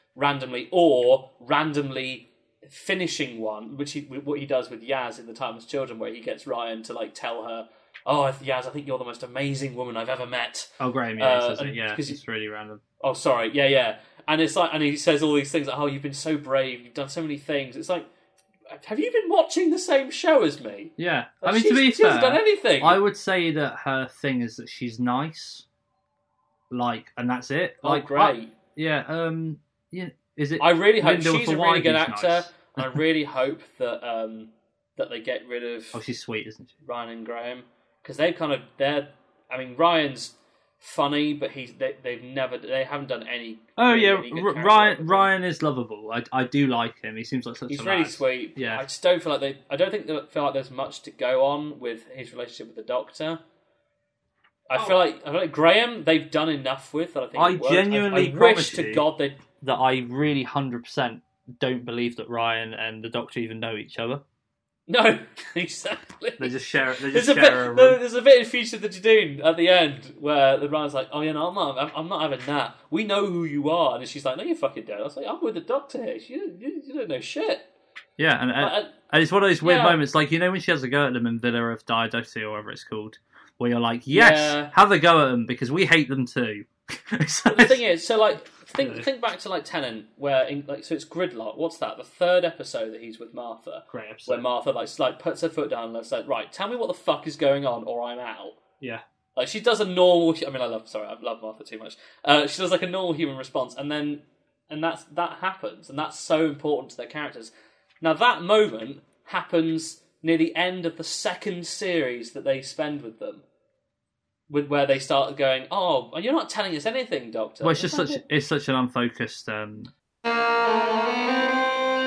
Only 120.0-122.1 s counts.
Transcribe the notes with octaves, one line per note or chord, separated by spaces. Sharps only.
A#3
A3
A#3
A3
A#3
B3
C4
C4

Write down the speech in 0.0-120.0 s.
randomly or randomly finishing one, which he what he does with Yaz in the Timeless Children, where he gets Ryan to like tell her, "Oh, Yaz, I think you're the most amazing woman I've ever met." Oh, Graham, yeah, he Uh, it. Yeah, because it's really random. Oh, sorry, yeah, yeah, and it's like, and he says all these things like, "Oh, you've been so brave, you've done so many things." It's like, have you been watching the same show as me? Yeah, Like, I mean to be she hasn't done anything. I would say that her thing is that she's nice, like, and that's it. oh, Like, I- great. yeah, um, yeah. Is it? I really hope Linda she's a really good actor. nice. and I really hope that um, that they get rid of Oh, she's sweet, isn't she? Ryan and Graham because they've kind of they're. I mean, Ryan's funny, but he's they, they've never they haven't done any. Oh really yeah, any good R- Ryan. with Ryan is lovable. I, I do like him. He seems like such He's a really lad. sweet. Yeah. I just don't feel like they. I don't think they feel like there's much to go on with his relationship with the Doctor. I Oh. feel like I feel like Graham. They've done enough with that. I think I genuinely I, I promise wish to you- God they. That I really hundred percent don't believe that Ryan and the Doctor even know each other. No, exactly. They just share. They There's just a, share bit, a room. no, there's a bit in Future the Judoon at the end where the Ryan's like, "Oh yeah, no, I'm not, I'm, I'm not having that. We know who you are," and she's like, "No, you're fucking dead." I was like, "I'm with the doctor here. You, you, you don't know shit." Yeah, and, and, Like, I- uh, and it's one of those weird Yeah. moments, like you know when she has a go at them in Villa of Diodati or whatever it's called, where you're like, yes, Yeah. have a go at them because we hate them too. So the thing is, so like, think think back to like Tennant, where in, like, so it's Gridlock. What's that? The third episode that he's with Martha, great where. Martha like s- like puts her foot down and says, "Right, tell me what the fuck is going on, or I'm out." Yeah. Like she does a normal. I mean, I love. Sorry, I love Martha too much. Uh, she does like a normal human response, and then and that's that happens, and that's so important to their characters. Now that moment happens near the end of the second series that they spend with them, with where they start going, "Oh, you're not telling us anything, Doctor." Well, it's just such it's such an unfocused um,